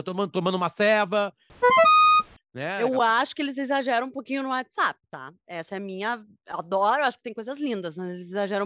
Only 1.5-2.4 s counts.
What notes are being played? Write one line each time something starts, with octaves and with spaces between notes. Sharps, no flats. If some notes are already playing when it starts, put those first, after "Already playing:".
B4
C6
E5
D#6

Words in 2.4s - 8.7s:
né? Eu acho que eles exageram um pouquinho no WhatsApp, tá? Essa é a minha. Adoro, acho que tem coisas lindas, mas eles exageram